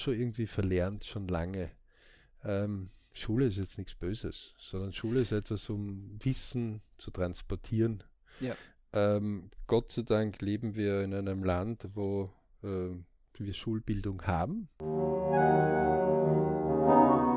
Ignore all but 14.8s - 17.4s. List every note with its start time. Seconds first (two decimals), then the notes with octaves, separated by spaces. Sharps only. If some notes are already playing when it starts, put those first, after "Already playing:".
Already playing: D#2
14.93 F#3
15.15 D#2
15.32 G#5
15.36 D#3 F#5
15.59 D#2
15.79 F#3
16.00 D#2
16.22 D#3
16.44 D#2
16.65 C#3
16.87 B3 D#4
17.00 D#4
17.08 B3 F#4